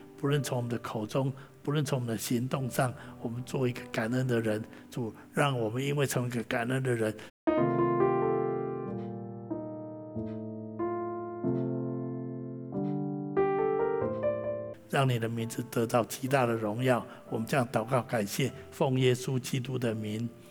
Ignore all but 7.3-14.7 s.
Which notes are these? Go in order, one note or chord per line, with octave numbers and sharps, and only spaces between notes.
D#4
C3 D#3 A3 F4
F4
G4
A4
A#2 G3
D#4
A2 A3
F4
C3 F3 A3
D3 G3
G4
A4
A#4
A2 A3 C5
D5
D5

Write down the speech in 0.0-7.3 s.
不论从我们的口中，不论从我们的行动上，我们做一个感恩的人。主让我们因为成为一个感恩的人，